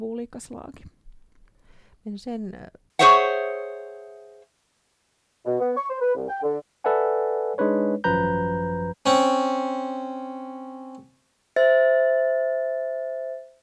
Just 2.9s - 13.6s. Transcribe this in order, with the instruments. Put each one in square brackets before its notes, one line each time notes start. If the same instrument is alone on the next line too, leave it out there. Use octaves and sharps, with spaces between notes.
[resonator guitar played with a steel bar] G#4 A4 C5 C#5 E5 F#5
[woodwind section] B2
B3
C#6
C5
B4
C2
G5
D3
[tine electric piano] A4 B4 D5 E5 F#5 G#5
G#3 D4 D#4 B4 C#5
G#1 F#2 F3 B4 A#5 G6
[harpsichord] C4 C#4
[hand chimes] C5 E5 A6